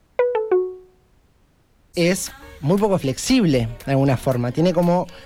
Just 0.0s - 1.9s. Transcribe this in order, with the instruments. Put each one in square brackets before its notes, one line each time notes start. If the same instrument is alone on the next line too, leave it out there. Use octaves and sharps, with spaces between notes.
[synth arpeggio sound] B4
A4
F#4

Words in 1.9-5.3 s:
es muy poco flexible de alguna forma. Tiene como